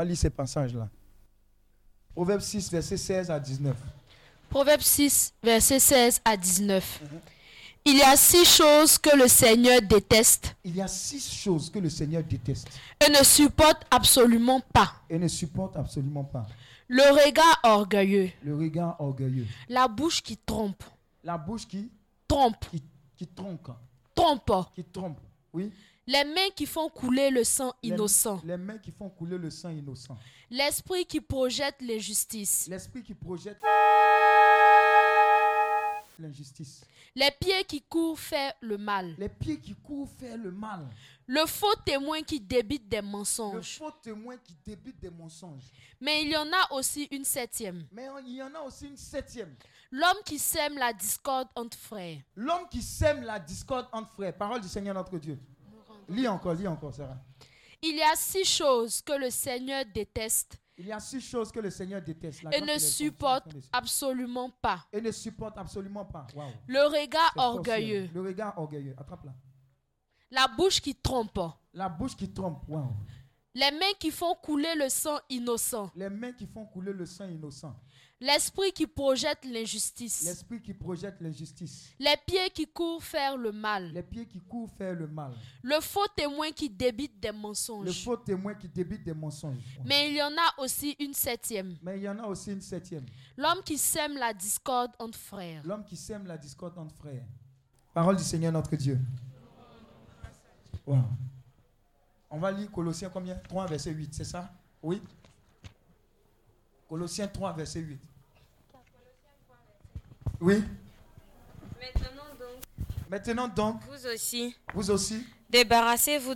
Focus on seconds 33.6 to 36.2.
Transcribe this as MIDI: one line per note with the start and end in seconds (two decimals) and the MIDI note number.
33.65 35.99 69
33.65 35.99 75
33.65 35.99 80